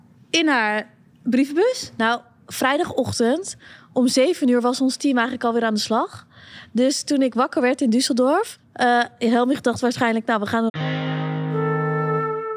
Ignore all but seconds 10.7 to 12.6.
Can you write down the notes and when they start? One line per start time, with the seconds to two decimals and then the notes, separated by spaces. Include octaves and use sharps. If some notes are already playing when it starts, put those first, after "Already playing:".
10.75 D#3 C4
11.51 A4